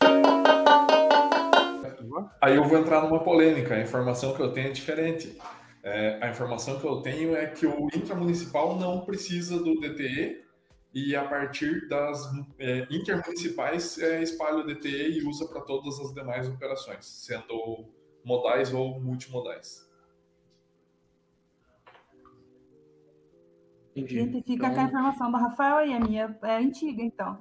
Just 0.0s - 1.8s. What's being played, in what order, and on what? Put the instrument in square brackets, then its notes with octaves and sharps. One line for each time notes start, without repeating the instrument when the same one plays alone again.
[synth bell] C#4 F#4 A#4 C#5 [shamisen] D#4
[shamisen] E4
D#4
D4
D#4
D4
E4
F4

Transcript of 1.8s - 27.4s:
É, aí eu vou entrar numa polêmica. A informação que eu tenho é diferente. É, a informação que eu tenho é que o intramunicipal não precisa do DTE e a partir das é, intermunicipais é, espalha o DTE e usa para todas as demais operações, sendo modais ou multimodais. Entendi. Fica então... com a informação do Rafael e a minha é antiga, então.